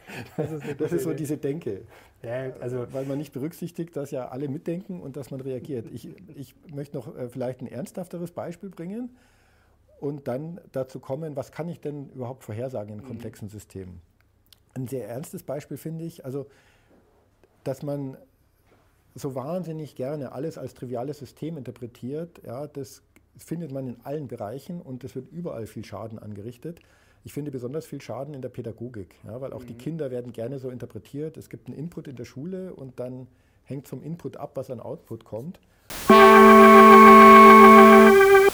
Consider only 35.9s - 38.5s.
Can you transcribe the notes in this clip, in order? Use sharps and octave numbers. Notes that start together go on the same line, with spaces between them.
A3 G4 C#6